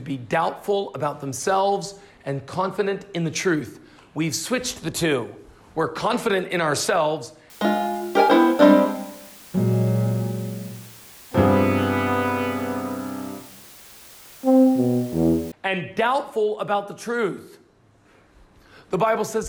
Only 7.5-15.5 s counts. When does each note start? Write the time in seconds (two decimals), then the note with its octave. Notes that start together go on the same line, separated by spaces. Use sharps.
7.61 G#3 F4
8.15 G4 A#4 B4 G#5
8.30 B3 E4 C5
8.59 G3 G#3 C4 D4
9.54 A#2 F#3 G#3
11.34 G2 C3 F3 B3 G#4
14.45 C4
14.77 B2
15.13 E2